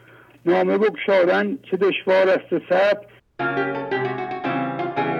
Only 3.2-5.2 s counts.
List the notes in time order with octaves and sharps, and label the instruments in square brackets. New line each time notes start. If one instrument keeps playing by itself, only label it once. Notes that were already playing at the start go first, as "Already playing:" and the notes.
[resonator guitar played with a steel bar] C#3 F#3 A#3 C#4 F4
G4
A4
C3 D#3 G#3 G4
F#4
F#4
F#4
C#3 E3 G3 C4 F4
F4
C#3 E3 G3 B3 G#4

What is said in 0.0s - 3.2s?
نامه بگشادن چه دشوار است سب